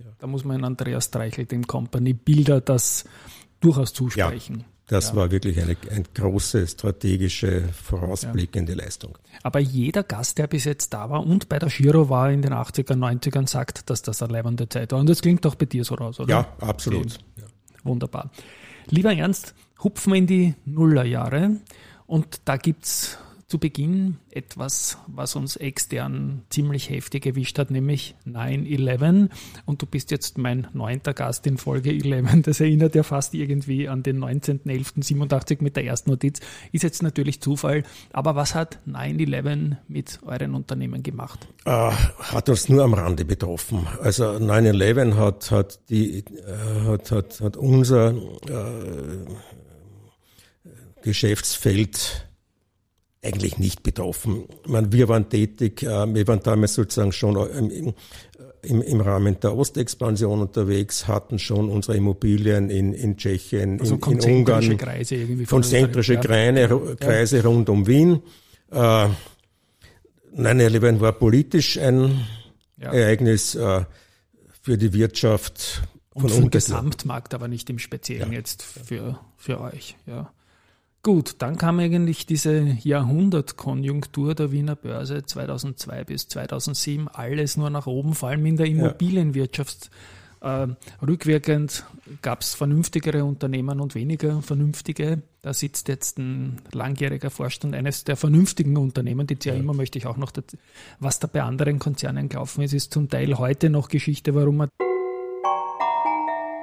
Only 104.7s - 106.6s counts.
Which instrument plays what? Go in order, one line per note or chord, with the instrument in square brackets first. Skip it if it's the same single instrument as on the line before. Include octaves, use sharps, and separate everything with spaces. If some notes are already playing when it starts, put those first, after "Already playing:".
[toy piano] F#4 G4 B4 F#5
D5 G5 G#5 A#5 C6 C#6
E5 F#5 A#5 B5 D6
D#4 G#5 A#5
E5 F#5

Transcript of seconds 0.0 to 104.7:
Da muss man Andreas Streichel, dem Company Bilder, das durchaus zusprechen. Ja. Das ja. war wirklich eine, eine große strategische, vorausblickende ja. Leistung. Aber jeder Gast, der bis jetzt da war und bei der Giro war in den 80er, 90ern, sagt, dass das eine leibende Zeit war. Und das klingt auch bei dir so raus, oder? Ja, absolut. Okay. Wunderbar. Lieber Ernst, hupfen wir in die Nullerjahre. Und da gibt's zu Beginn etwas, was uns extern ziemlich heftig erwischt hat, nämlich 9-11. Und du bist jetzt mein neunter Gast in Folge 11. Das erinnert ja fast irgendwie an den 19.11.87 mit der ersten Notiz. Ist jetzt natürlich Zufall. Aber was hat 9-11 mit euren Unternehmen gemacht? Äh, hat uns nur am Rande betroffen. Also 9-11 hat, hat, die, äh, hat, hat, hat unser äh, Geschäftsfeld eigentlich nicht betroffen. meine, wir waren tätig, äh, wir waren damals sozusagen schon im, im, im Rahmen der Ostexpansion unterwegs, hatten schon unsere Immobilien in, in Tschechien, also in, in Ungarn, Kreise irgendwie konzentrische Kreise, Kreise ja. rund um Wien. Äh, 9-11 war politisch ein ja. Ereignis äh, für die Wirtschaft von Und für den Gesamtmarkt, aber nicht im Speziellen ja. jetzt für, für euch. Ja. Gut, dann kam eigentlich diese Jahrhundertkonjunktur der Wiener Börse 2002 bis 2007, alles nur nach oben, vor allem in der Immobilienwirtschaft. Äh, rückwirkend gab es vernünftigere Unternehmen und weniger vernünftige. Da sitzt jetzt ein langjähriger Vorstand eines der vernünftigen Unternehmen, die ja immer möchte ich auch noch, dazu, was da bei anderen Konzernen gelaufen ist, ist zum Teil heute noch Geschichte, warum man